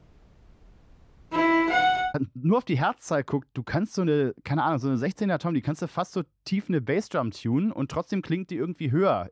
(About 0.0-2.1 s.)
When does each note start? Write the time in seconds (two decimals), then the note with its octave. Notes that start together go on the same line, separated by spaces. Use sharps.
1.32 E4
1.70 F#5